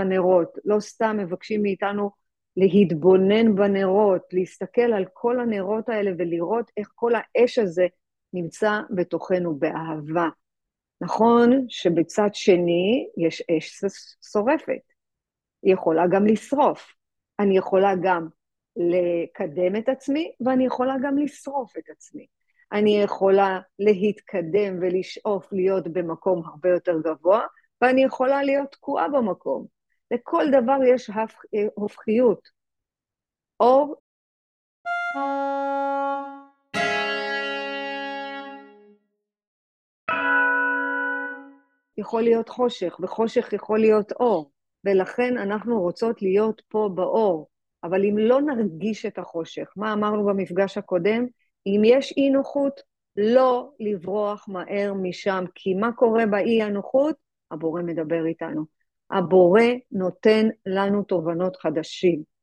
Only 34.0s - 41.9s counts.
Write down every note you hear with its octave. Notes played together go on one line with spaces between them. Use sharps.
F5
C#4
G#3 C#4 E5 F5
C#4 B4 E5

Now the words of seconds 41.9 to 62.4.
יכול להיות חושך, וחושך יכול להיות אור, ולכן אנחנו רוצות להיות פה באור. אבל אם לא נרגיש את החושך, מה אמרנו במפגש הקודם? אם יש אי נוחות, לא לברוח מהר משם, כי מה קורה באי הנוחות? הבורא מדבר איתנו. הבורא נותן לנו תובנות חדשים,